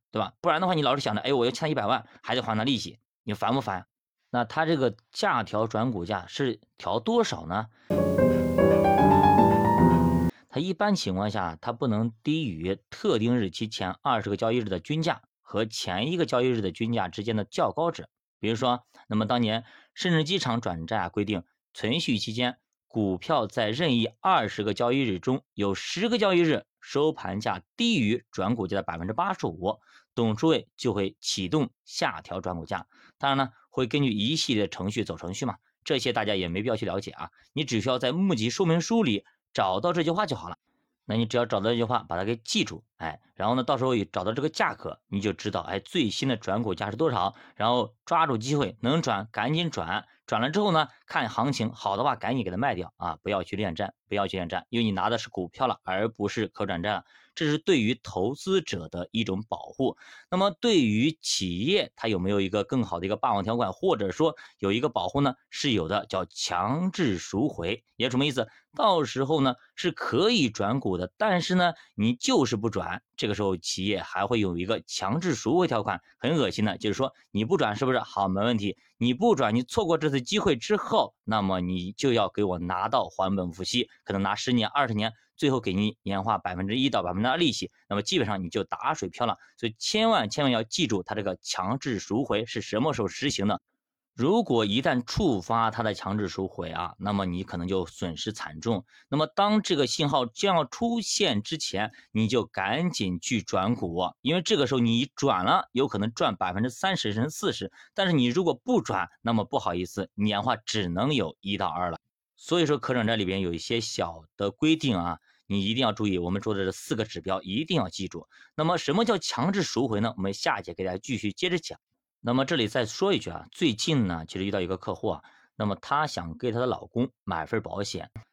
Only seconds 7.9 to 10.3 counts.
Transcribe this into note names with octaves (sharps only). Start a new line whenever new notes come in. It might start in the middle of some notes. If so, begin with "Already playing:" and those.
Already playing: F#2 D3 F3 G#3 D5
C#5
E2 B2 G3 C5
G2 E3 G3 C#5
D5
G5
F#2 D3 G3 G#5
A5
G#5
A2 E3 G3 A5
A5
A#5
E2 C3 F3 A#5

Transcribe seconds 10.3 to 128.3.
它一般情况下，它不能低于特定日期前二十个交易日的均价和前一个交易日的均价之间的较高值。比如说，那么当年深圳机场转债规定，存续期间，股票在任意二十个交易日中有十个交易日收盘价低于转股价的百分之八十五。董事会就会启动下调转股价，当然呢，会根据一系列程序走程序嘛，这些大家也没必要去了解啊，你只需要在募集说明书里找到这句话就好了。那你只要找到这句话，把它给记住，哎，然后呢，到时候也找到这个价格，你就知道，哎，最新的转股价是多少，然后抓住机会，能转赶紧转，转了之后呢，看行情好的话，赶紧给它卖掉啊，不要去恋战，不要去恋战，因为你拿的是股票了，而不是可转债了。这是对于投资者的一种保护。那么对于企业，它有没有一个更好的一个霸王条款，或者说有一个保护呢？是有的，叫强制赎回。也什么意思？到时候呢是可以转股的，但是呢你就是不转，这个时候企业还会有一个强制赎回条款。很恶心的，就是说你不转是不是？好，没问题。你不转，你错过这次机会之后，那么你就要给我拿到还本付息，可能拿十年、二十年。最后给你年化百分之一到百分之二利息，那么基本上你就打水漂了。所以千万千万要记住，它这个强制赎回是什么时候实行的？如果一旦触发它的强制赎回啊，那么你可能就损失惨重。那么当这个信号将要出现之前，你就赶紧去转股，因为这个时候你转了，有可能赚百分之三十甚至四十。但是你如果不转，那么不好意思，年化只能有一到二了。所以说，可转债里边有一些小的规定啊。你一定要注意，我们说的这四个指标一定要记住。那么什么叫强制赎回呢？我们下节给大家继续接着讲。那么这里再说一句啊，最近呢，其实遇到一个客户啊，那么她想给她的老公买份保险。